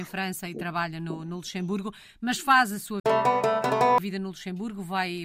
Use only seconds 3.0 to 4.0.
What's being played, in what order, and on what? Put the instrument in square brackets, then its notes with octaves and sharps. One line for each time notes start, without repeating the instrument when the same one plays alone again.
[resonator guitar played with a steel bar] C3 G3 A3
B3
A3
C3 G3 B3
A3
B3